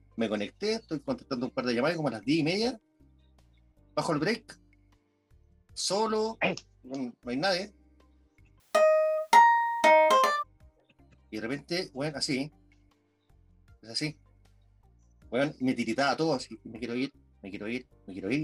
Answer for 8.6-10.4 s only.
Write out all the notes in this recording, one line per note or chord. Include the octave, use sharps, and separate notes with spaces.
D#5
A#5
D#4
C5
D5